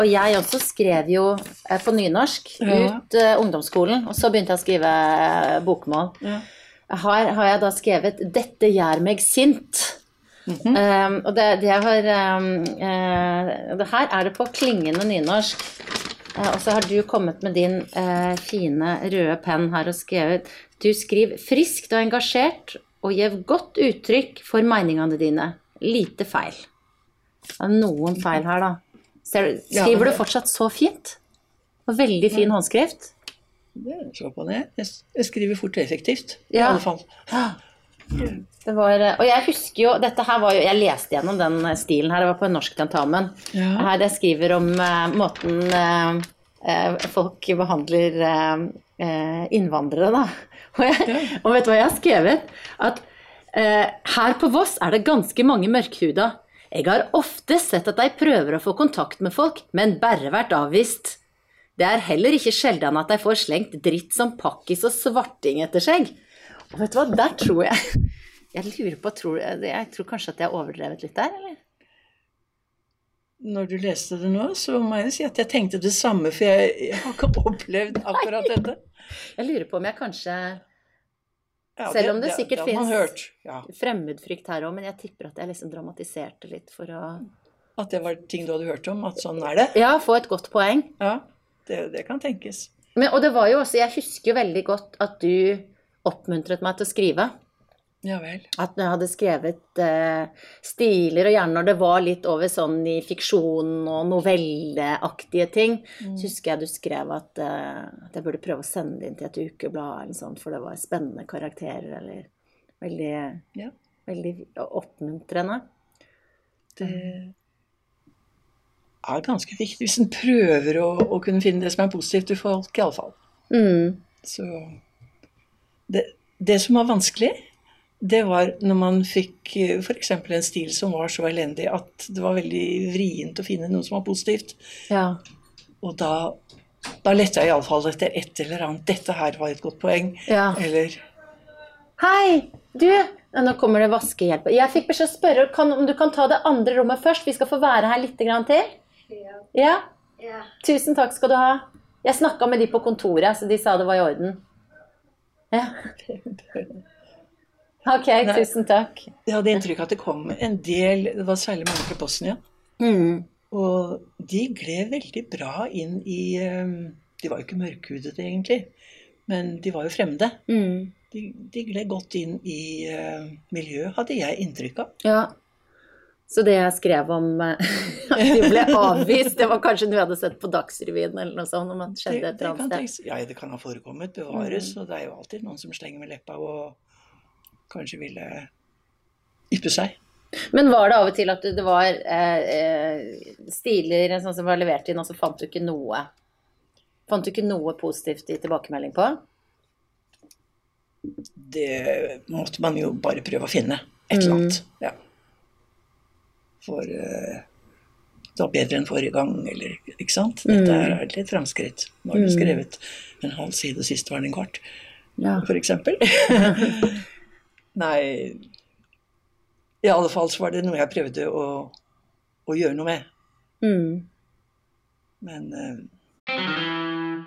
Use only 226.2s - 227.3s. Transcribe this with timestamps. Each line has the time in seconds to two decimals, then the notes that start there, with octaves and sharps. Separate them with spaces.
226.28 C4
226.38 F#3
226.47 D#3
226.57 E3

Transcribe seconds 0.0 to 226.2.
Og jeg også skrev jo eh, på nynorsk Ja. ut eh, ungdomsskolen, og så begynte jeg å skrive eh, bokmål. Ja. Her har jeg da skrevet 'Dette gjør meg sint'. um, og det, det har um, uh, det Her er det på klingende nynorsk. Eh, og så har du kommet med din eh, fine røde penn her og skrevet Du skriver friskt og engasjert og gir godt uttrykk for meningene dine. Lite feil. Det er noen feil her, da. Skriver du fortsatt så fint? Og veldig fin håndskrift. Det så på det. Jeg, jeg skriver fort og effektivt, i Ja. alle fall. Det var, og jeg husker jo, dette her var jo, jeg leste gjennom den stilen her, det var på en norsk tentamen. Ja. Her jeg skriver om uh, måten eh, eh, folk behandler eh, eh, innvandrere, da. Og, jeg, og vet du hva jeg har skrevet? At eh, her på Voss er det ganske mange mørkhuda. Jeg har ofte sett at de prøver å få kontakt med folk, men bare vært avvist. Det er heller ikke sjelden at de får slengt dritt som pakkis og svarting etter seg. Vet du hva, der tror jeg Jeg lurer på, tror, jeg tror kanskje at jeg overdrevet litt der, eller? Når du leste det nå, så må jeg si at jeg tenkte det samme, for jeg, jeg har ikke opplevd akkurat dette. Jeg lurer på om jeg kanskje Ja, Selv om det sikkert det finnes- Ja, Fremmedfrykt her òg, men jeg tipper at jeg liksom dramatiserte litt for å at det var ting du hadde hørt om, at sånn er det. Ja, få et godt poeng. Ja, det, det kan tenkes. Men, og det var jo også Jeg husker jo veldig godt at du oppmuntret meg til å skrive. Ja vel. At jeg hadde skrevet eh, stiler, og gjerne når det var litt over sånn i fiksjon og novelleaktige ting, så husker jeg du skrev at, eh, at jeg burde prøve å sende det inn til et ukeblad, eller sånt, for det var spennende karakterer, eller veldig, Ja. veldig oppmuntrende. Det er ganske viktig hvis en prøver å, å kunne finne det som er positivt i folk, iallfall. Mm. Så det, det som var vanskelig, det var når man fikk f.eks. en stil som var så elendig at det var veldig vrient å finne noe som var positivt. Ja. Og da, da lette jeg iallfall etter et eller annet. Dette her var et godt poeng. Ja. Eller Hei, du! Ja, Nå kommer det vaskehjelp. Jeg fikk beskjed å spørre kan, om du kan ta det andre rommet først. Vi skal få være her litt grann til. Ja. Ja? Ja. Tusen takk skal du ha. Jeg snakka med de på kontoret, så de sa det var i orden. Ja. Ok, tusen takk. Jeg hadde inntrykk av at det kom en del Det var særlig mange fra Bosnia. Mm. Og de gled veldig bra inn i eh, De var jo ikke mørkhudede, egentlig, men de var jo fremmede. Mm. De, de gled godt inn i eh, miljøet, hadde jeg inntrykk av. Ja. Så det jeg skrev om eh, at de ble avvist, det var kanskje noe jeg hadde sett på Dagsrevyen eller noe sånt, om det skjedde et eller annet sted. ja, det kan ha forekommet, bevares, og det er jo alltid noen som slenger med leppa og kanskje ville yppe seg. Men var det av og til at det var eh, eh, stiler sånn som var levert inn, og så fant du ikke noe Fant du ikke noe positivt i tilbakemelding på? Det måtte man jo bare prøve å finne. Et eller Mm. annet. Ja. For uh, det var bedre enn forrige gang, eller ikke sant. Dette Mm. er litt framskritt. Nå har du skrevet en halv side, sist var det en kvart, Ja. for eksempel. Nei I alle fall så var det noe jeg prøvde å, å gjøre noe med. Mm. Men uh,